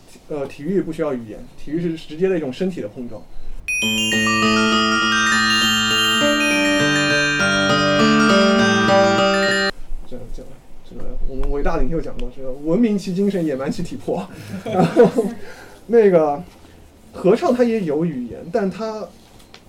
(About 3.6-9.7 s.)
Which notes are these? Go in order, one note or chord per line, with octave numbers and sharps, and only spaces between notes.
D#7
A2 G7
F7
A2 A#6
D6
A3 D#6
F6
A2 D#6
F6
A2
G6
A#6
A2 A6
F7
A2 G7
A3 F7
G7
F7
D4
D#7
G2 D7
A#6
D3 G6
A6
D3 G6
G2 F6
D3 D#6
A3 D6
F6
G3 D#6
A2 G6
G3 D#6
D6
G3 D#6
A6
A#6
G3 A6